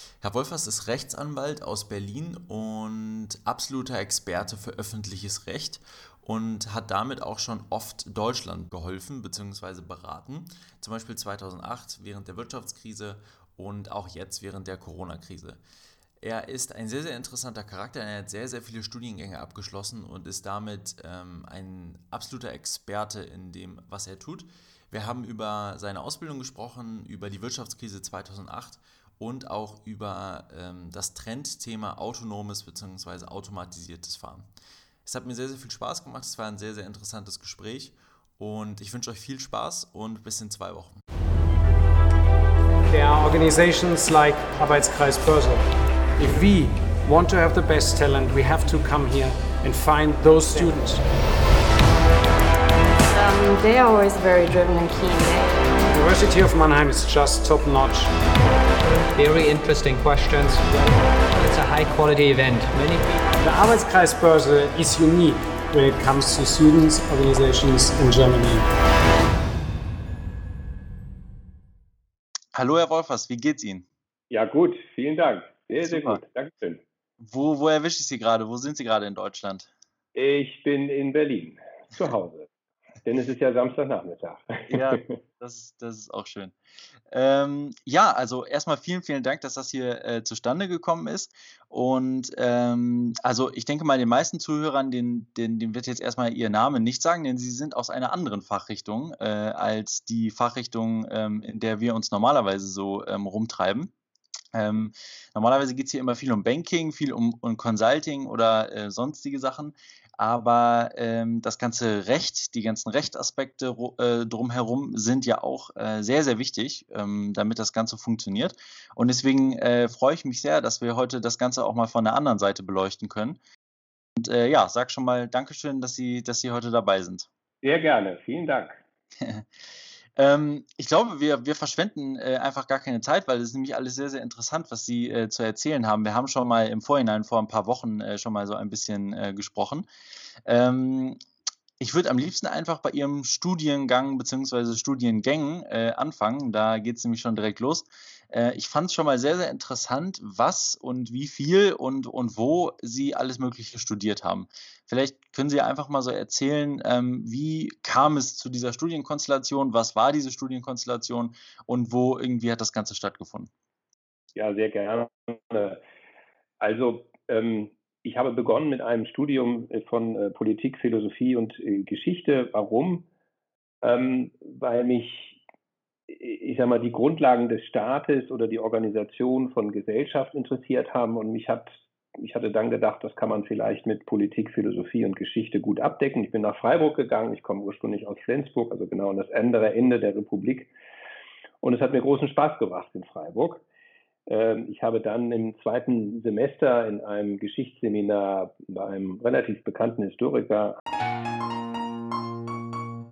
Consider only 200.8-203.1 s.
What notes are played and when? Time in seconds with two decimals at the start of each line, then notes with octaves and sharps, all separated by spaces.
200.86 A#5
200.93 G#5
201.00 A#2 F#5
201.25 G#5
201.41 C6
201.50 A#5
201.74 A#5
202.12 C6
202.48 C#6
202.73 C#6